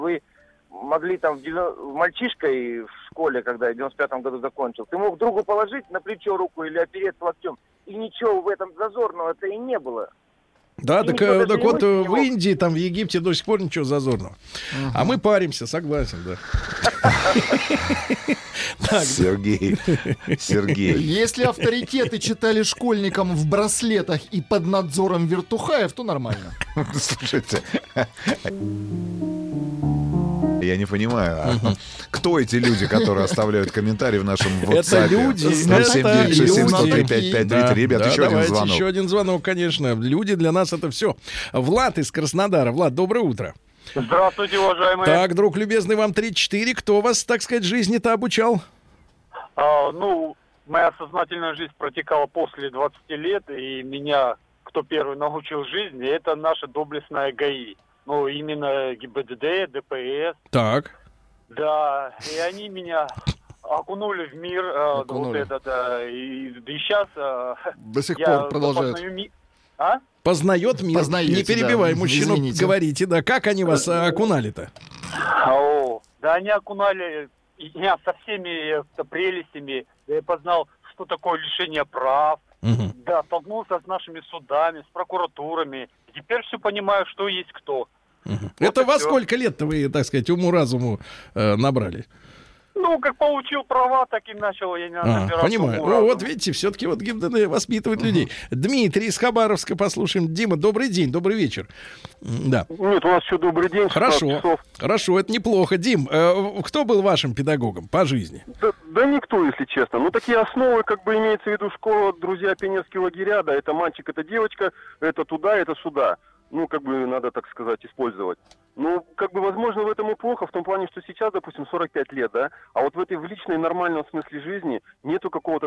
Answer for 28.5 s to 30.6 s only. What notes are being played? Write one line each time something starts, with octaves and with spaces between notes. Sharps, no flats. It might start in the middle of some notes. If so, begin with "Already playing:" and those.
Already playing: G3
G#2
F3
D#4
D3
D2
F3
D#4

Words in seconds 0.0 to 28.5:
вы могли там в мальчишкой в школе, когда я в 95 году закончил, ты мог другу положить на плечо руку или опереться локтем, и ничего в этом зазорного-то и не было. Да, так, э, так вот мысли э, в. Индии, там в Египте до сих пор ничего зазорного. А мы паримся, согласен, да. Сергей. Сергей. Если авторитеты читали школьникам в браслетах и под надзором вертухаев, то нормально. Слушайте, а